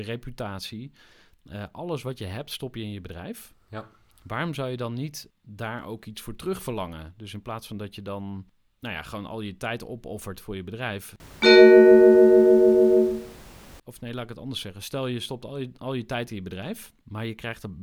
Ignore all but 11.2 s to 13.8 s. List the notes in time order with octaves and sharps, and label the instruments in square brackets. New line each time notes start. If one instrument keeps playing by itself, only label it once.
[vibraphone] A3 F#4 A#4 D#5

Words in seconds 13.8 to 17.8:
Of nee, laat ik het anders zeggen. Stel je stopt al je, al je tijd in je bedrijf, maar je krijgt er